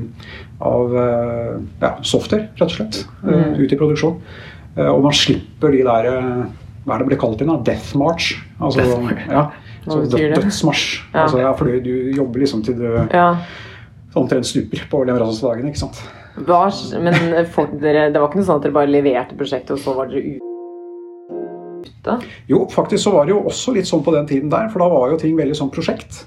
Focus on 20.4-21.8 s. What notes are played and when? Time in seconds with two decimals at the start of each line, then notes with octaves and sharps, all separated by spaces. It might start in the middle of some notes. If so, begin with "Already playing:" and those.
Already playing: C4 F4 A#4
21.29 F3 C4 D#4 G#4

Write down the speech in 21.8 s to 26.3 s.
ute? Jo, faktisk så var det jo også litt sånn på den tiden der, for da var jo ting veldig sånn prosjekt.